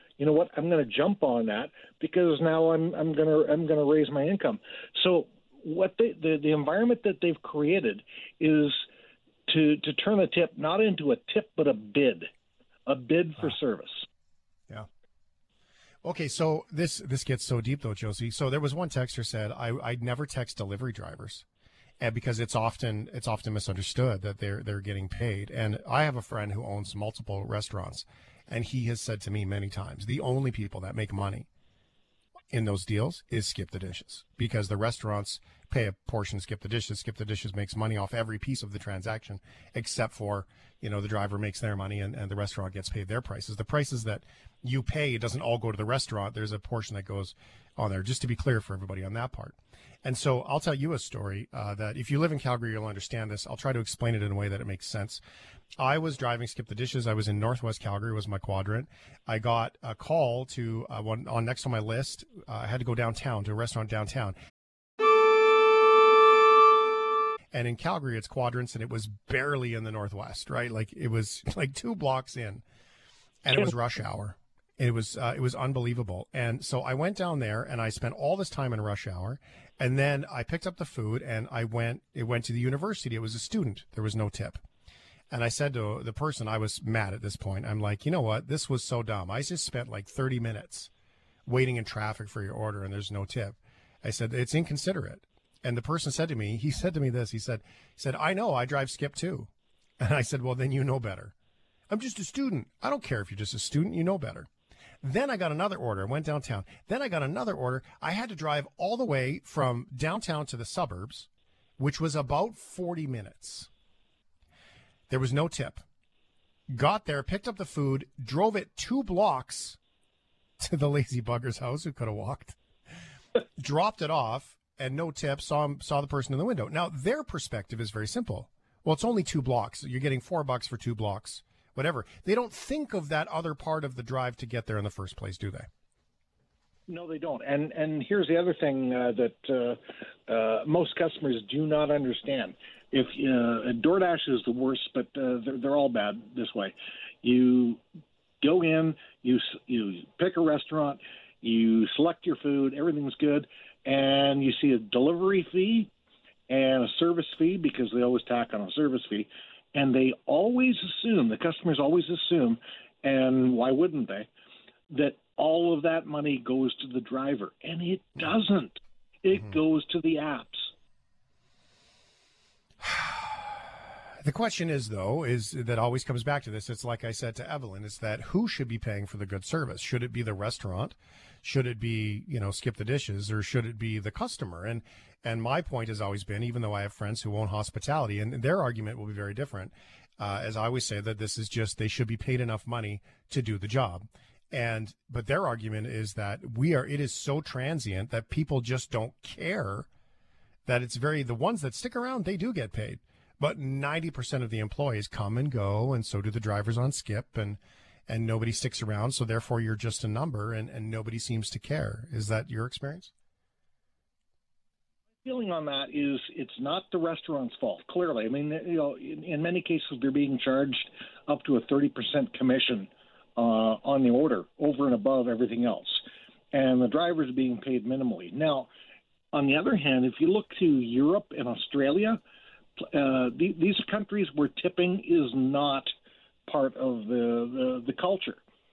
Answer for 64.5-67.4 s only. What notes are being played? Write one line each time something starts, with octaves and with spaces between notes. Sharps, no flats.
A4 D6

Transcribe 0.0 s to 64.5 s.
you know what? I'm going to jump on that because now I'm I'm going to I'm going to raise my income. So what they, the the environment that they've created is to to turn a tip not into a tip but a bid, a bid for ah. service. Yeah. Okay, so this this gets so deep though, Josie. So there was one texter said I I'd never text delivery drivers, and because it's often it's often misunderstood that they're they're getting paid. And I have a friend who owns multiple restaurants, and he has said to me many times the only people that make money in those deals is skip the dishes because the restaurants pay a portion skip the dishes. Skip the dishes makes money off every piece of the transaction except for you know the driver makes their money and, and the restaurant gets paid their prices. The prices that you pay doesn't all go to the restaurant. There's a portion that goes on there. Just to be clear for everybody on that part and so i'll tell you a story uh, that if you live in calgary you'll understand this i'll try to explain it in a way that it makes sense I was driving Skip the Dishes. I was in Northwest Calgary, was my quadrant. I got a call to uh, one on next on my list. Uh, I had to go downtown to a restaurant downtown,